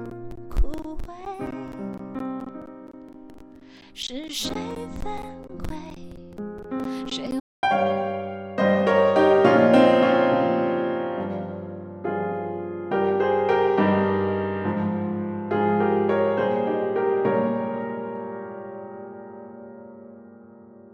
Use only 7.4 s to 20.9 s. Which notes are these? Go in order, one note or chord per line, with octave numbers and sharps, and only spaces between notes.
G5
G2 G3 C#5 F5
G2 G3 C5 D#5
A#4 C#5
D#4 G4
A#2 F3 C#4 F4
C4 D#4
C#4 F4
A#2 F3
G2 F3
G2 F3 F4 G#4
G2 G3 G4 A#4
G#4 C5
G4 A#4
G2 G3 D#4 G4
G#2 F3
G#2 F3 F4 G#4
G4 A#4
A#4 C#5
A#2 G3 G#4 C5
D#4 G4
G4 A#4
A#2 G3 A#4 C#5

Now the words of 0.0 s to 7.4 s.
枯萎。是谁？犯规？谁？